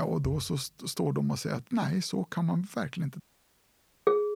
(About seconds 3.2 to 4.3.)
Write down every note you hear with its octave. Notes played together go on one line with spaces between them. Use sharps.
G#4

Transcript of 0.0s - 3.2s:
Och då så st- står de och säger att nej, så kan man verkligen inte